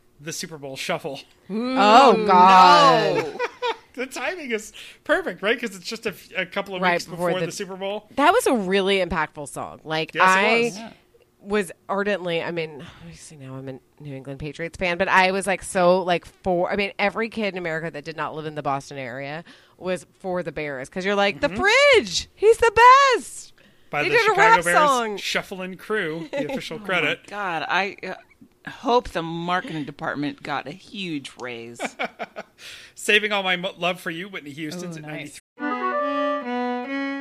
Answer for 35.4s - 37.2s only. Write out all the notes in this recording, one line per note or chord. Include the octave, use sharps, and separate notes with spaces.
B3 D4
G#4
F#4
D5
C#4
B3
C#4